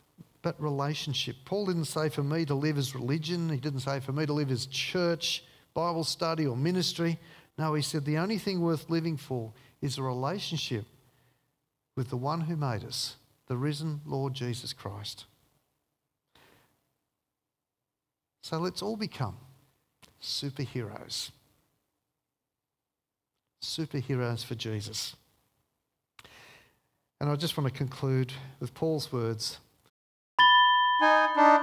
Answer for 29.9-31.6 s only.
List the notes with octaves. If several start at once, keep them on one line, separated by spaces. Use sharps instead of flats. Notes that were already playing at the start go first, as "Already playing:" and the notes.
B5 A6 G7
D#4 G#5
D4 D#4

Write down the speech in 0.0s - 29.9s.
but relationship. Paul didn't say for me to live as religion, he didn't say for me to live as church, Bible study, or ministry. No, he said the only thing worth living for is a relationship with the one who made us, the risen Lord Jesus Christ. So let's all become superheroes superheroes for Jesus. And I just want to conclude with Paul's words